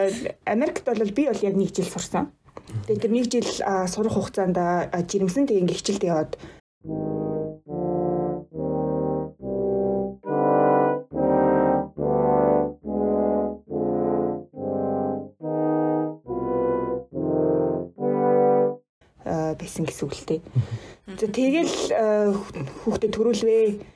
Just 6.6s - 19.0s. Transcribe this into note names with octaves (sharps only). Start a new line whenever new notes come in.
G#1 G2 D#3 G#3
D#2 D3 F3
D#2 D#3 G3 C4
C2 B2 G3
D3 G3 C4 D#4 B4
D#2 D3 G3 C4 D#4
D2 D3 G3 B3 D4
D2 D3 G#3 B3
F2 D3 F3 G#3
G2 D3 G#3 C4
D#3 B3 D#4 G#4
C2 B2 B3 F4 B4
F2 C3 D#3
D3 G3 B3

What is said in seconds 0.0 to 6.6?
Америкт бол би бол яг нэг жил сурсан. Тэгээд нэг жил сурах хугацаанд жирэмсэн тэг ингээ хичээлд яваад